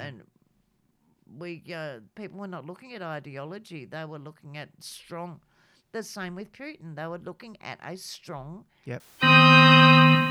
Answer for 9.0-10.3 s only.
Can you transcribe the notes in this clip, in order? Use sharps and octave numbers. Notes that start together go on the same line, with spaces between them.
D#3 B3 C4 D#6 G6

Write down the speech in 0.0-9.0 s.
and we uh, people were not looking at ideology; they were looking at strong. The same with Putin; they were looking at a strong Yep.